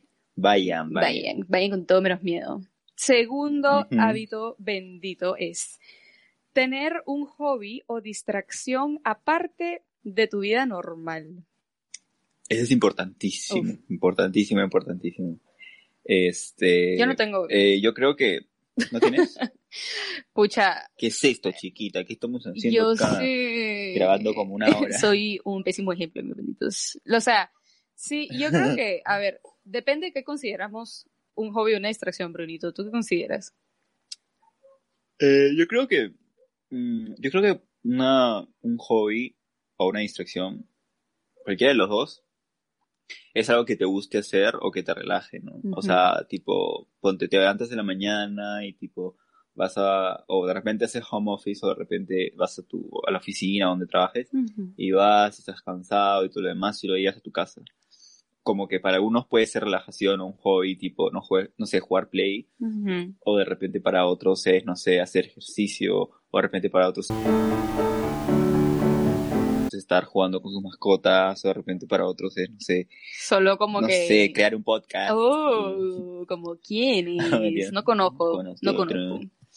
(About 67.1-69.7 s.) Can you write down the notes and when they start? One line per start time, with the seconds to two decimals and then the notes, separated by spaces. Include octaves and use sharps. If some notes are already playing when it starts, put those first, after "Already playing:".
Already playing: A2
67.25 A3 D#4 A4
67.51 A2
67.77 A3 D#4 A4
68.03 D2
68.28 D3 F#3 A3
68.54 D2
68.79 D3 F#3 A3
69.06 A#1
69.31 A2 A3 C4 G4